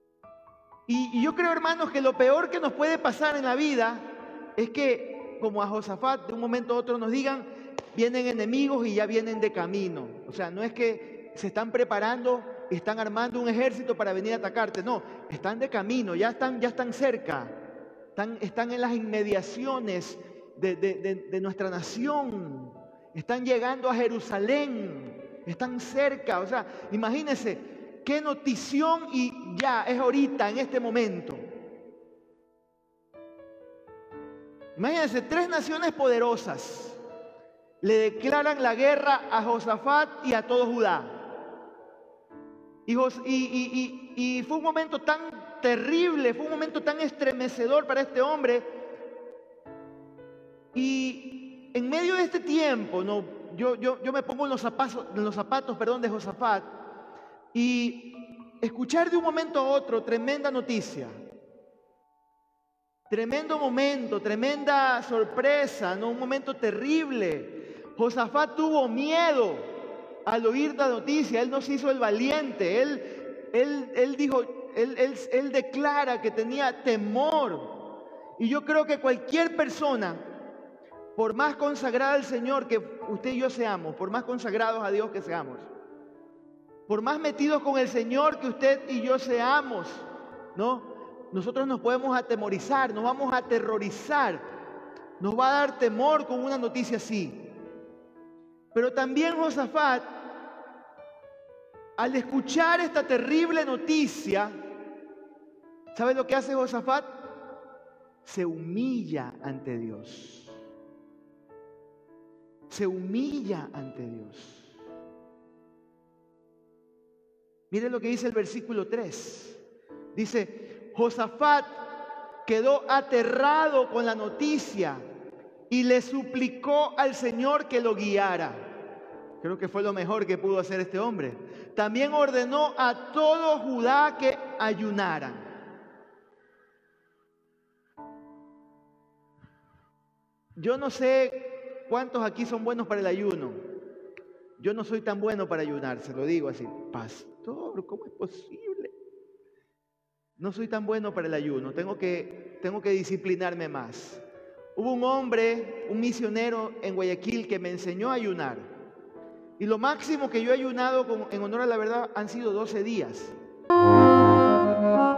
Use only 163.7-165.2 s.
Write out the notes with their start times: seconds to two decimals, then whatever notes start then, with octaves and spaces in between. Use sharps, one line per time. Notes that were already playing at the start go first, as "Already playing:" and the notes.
Already playing: F4
163.78 G#2
163.94 C4
164.10 G#2
164.27 C4
164.44 G#3
164.60 G#3
164.77 G#3
164.93 C#4